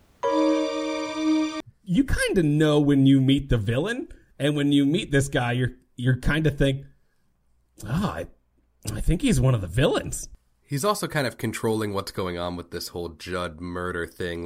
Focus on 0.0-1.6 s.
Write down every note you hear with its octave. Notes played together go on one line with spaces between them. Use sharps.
D#4 A#4 C#5 B5 D6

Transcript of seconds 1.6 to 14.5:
you kind of know when you meet the villain, and when you meet this guy, you're, you're kind of think, oh, I, I think he's one of the villains. He's also kind of controlling what's going on with this whole Judd murder thing.